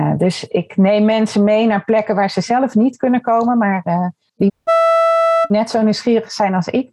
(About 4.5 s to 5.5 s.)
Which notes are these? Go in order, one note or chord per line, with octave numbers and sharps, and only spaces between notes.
E5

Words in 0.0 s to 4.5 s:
dus ik neem mensen mee naar plekken waar ze zelf niet kunnen komen, maar die